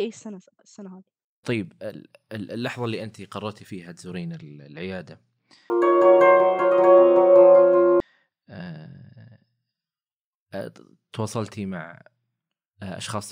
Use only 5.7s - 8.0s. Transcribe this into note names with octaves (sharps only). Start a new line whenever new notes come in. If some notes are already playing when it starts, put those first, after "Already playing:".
Already playing: A#3 F4
D#4 C#5
F#3 C#5
F#3 C5
F#3
F4 C#5
D#5
F#3
C#5
C4
F#3
F3
F4
F4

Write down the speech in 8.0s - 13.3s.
آآ تواصلتِ مع أشخاص